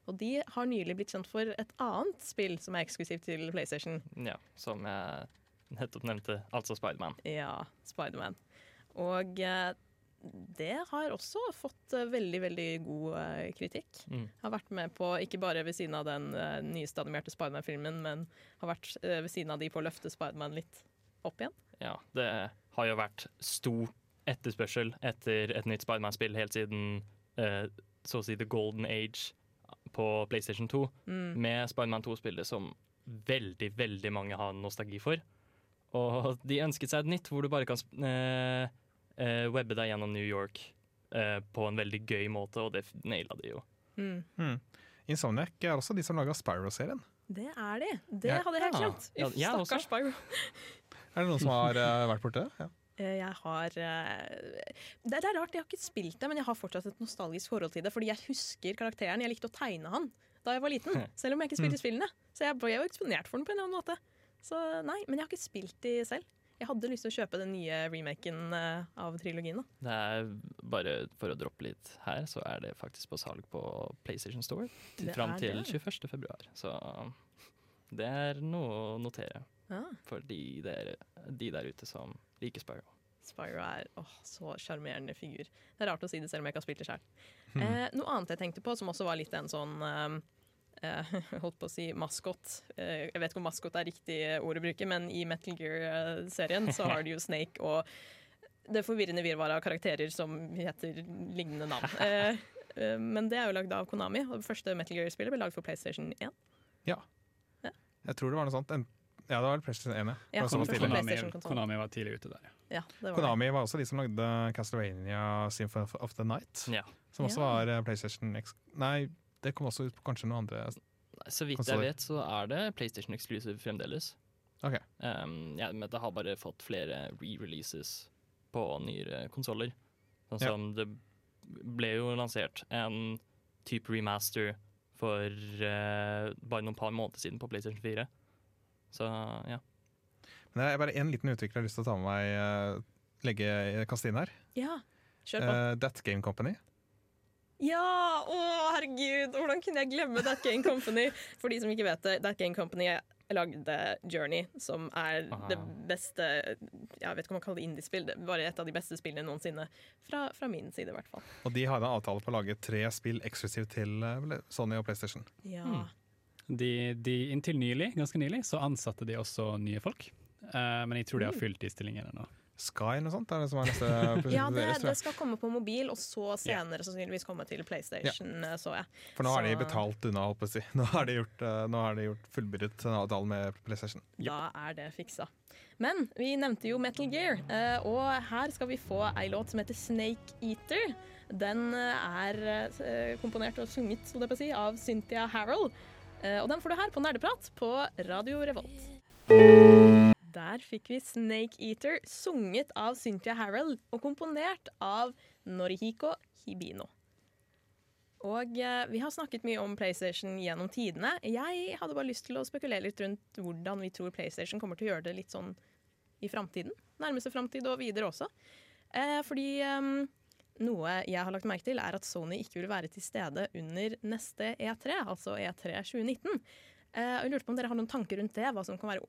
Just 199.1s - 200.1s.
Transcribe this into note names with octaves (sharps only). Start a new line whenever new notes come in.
A2 A4
G#4
A4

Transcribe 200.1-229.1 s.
Der fikk vi Snake Eater, sunget av Cynthia Harrell og komponert av Norihiko Hibino. Og eh, vi har snakket mye om PlayStation gjennom tidene. Jeg hadde bare lyst til å spekulere litt rundt hvordan vi tror PlayStation kommer til å gjøre det litt sånn i framtiden. Nærmeste framtid og videre også. Eh, fordi eh, noe jeg har lagt merke til, er at Sony ikke vil være til stede under neste E3, altså E3 2019. Eh, jeg lurte på om dere har noen tanker rundt det, hva som kan være